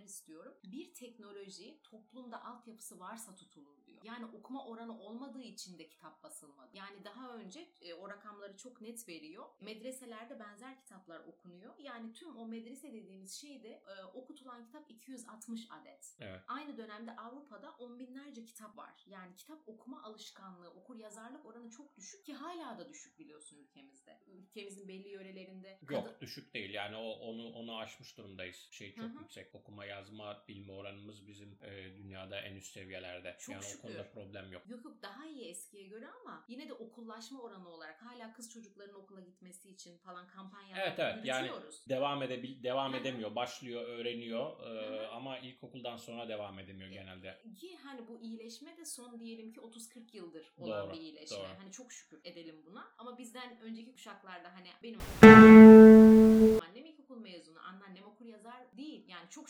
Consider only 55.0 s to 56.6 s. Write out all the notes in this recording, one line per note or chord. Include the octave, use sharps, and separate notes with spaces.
A3